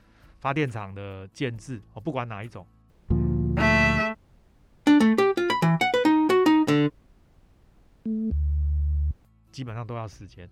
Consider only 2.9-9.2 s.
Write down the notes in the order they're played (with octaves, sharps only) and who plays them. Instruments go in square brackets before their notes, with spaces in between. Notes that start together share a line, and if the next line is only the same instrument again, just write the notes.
[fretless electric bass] D2 A#2 F3
[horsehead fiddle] A3 E5
[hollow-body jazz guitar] D4
A3
G4
F4
B5
E3
F#5
B4
D#4
F#4
D#4
D3
[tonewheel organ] A3
D2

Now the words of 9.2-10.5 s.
基本上都要时间。